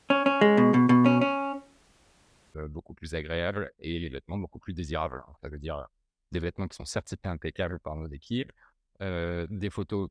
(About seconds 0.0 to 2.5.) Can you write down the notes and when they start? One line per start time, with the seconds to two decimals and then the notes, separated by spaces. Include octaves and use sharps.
0.10 C#4
0.26 C#4
0.41 G#3
0.57 B2
0.74 B2
0.89 B2
1.06 C#4
1.21 C#4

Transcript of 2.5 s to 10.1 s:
beaucoup plus agréable et les vêtements beaucoup plus désirables. Ça veut dire des vêtements qui sont certifiés impeccables par nos équipes, des photos